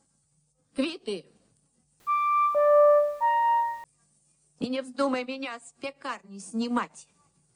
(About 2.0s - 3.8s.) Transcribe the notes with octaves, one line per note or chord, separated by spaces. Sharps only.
D6
D5
A#5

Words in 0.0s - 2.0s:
квиты.